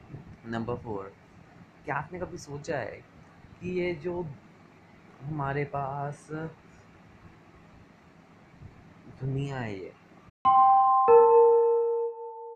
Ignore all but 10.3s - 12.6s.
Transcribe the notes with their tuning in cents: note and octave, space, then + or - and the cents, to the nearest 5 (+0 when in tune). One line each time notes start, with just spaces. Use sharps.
G5 +0 C6 +0
A#4 +0 A5 +15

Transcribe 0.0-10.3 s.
नंबर फोर क्या आपने कभी सोचा है कि ये जो हमारे पास दुनिया है ये,